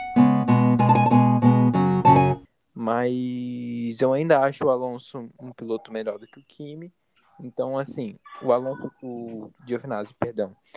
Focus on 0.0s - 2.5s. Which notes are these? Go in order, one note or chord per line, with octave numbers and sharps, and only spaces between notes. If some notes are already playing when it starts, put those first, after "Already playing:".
Already playing: F#5
C#3 G#3 B3
B2 G#3 B3
B2 G#3 B3 G#5
A5
G#5
A5
B2 G#3 B3 G#5
B2 G#3 B3
F#2 C#3 F#3
F#2 C#3 F#3 A5
G#5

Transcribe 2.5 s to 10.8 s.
mas eu ainda acho o Alonso um piloto melhor do que o Kimi. Então, assim, o Alonso, o Giovinazzi, perdão,